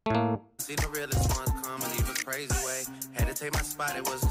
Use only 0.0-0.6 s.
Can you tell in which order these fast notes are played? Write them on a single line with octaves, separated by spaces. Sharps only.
A3 A2 A#3